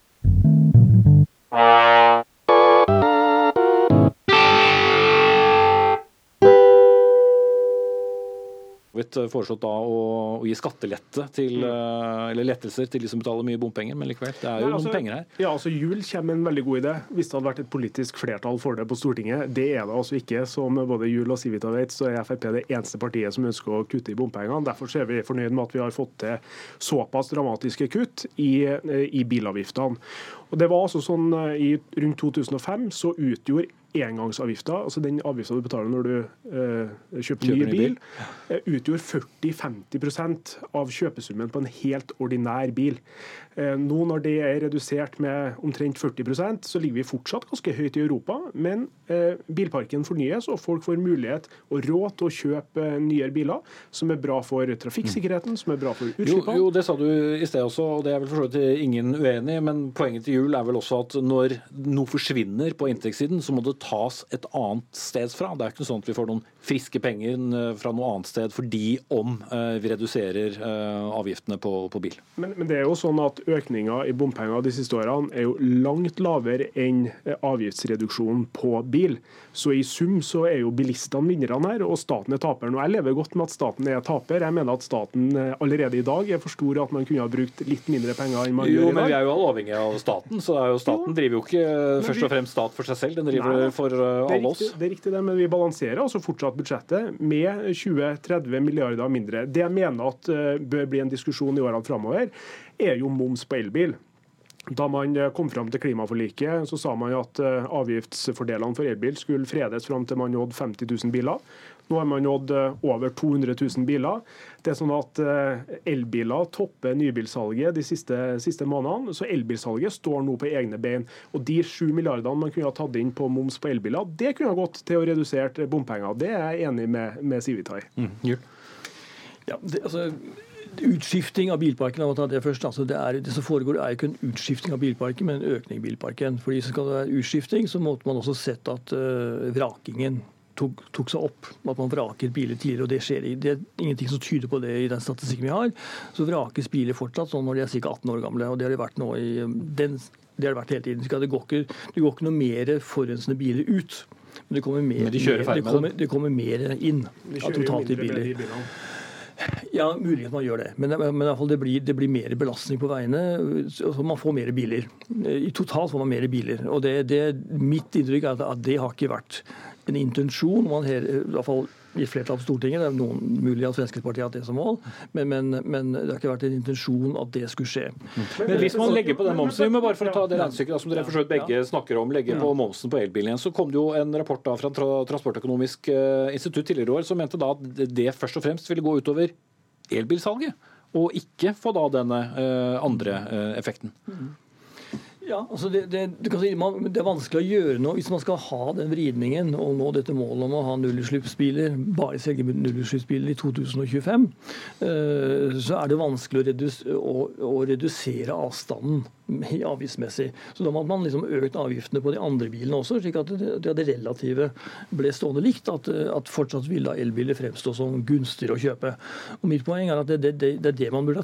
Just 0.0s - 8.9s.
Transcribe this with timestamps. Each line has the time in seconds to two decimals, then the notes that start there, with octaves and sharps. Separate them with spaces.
0.24 G1 F#2
0.44 D#3 A3 C4
0.74 A#2 C#3 F#3
0.89 A2 F#3
1.05 G2 D3
1.53 A#2
2.49 F4 A4 B4 D5 G#5 C#6
2.88 G2 G4 E5
3.02 D4 A4 F5 A#5
3.56 F4 F#4 A#4
3.90 G#2 B2 D#3 C#4 E4
4.29 G4 A4
6.42 G4 B4